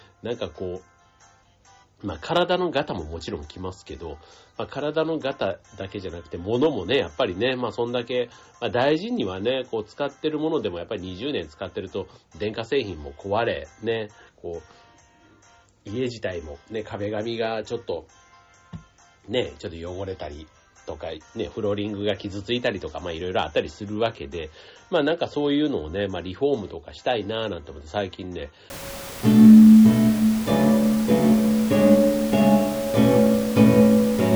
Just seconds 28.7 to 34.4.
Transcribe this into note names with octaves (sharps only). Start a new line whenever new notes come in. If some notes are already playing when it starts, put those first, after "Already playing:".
Already playing: C#5
B2 A3 D4
B2 A3 D4
D2 C#3 F#3 A3 D4 B4 D5
D2 C#3 F#3 A3 D4 B4 D5
D2 C#3 G#3 D4 A4 C#5
D2 C#3 G#3 D4 C#5 E5
E2 B2 A3 C#4 B4 D5
E2 B2 A3 C#4 B4 D5
A2 F#3 C#4 E4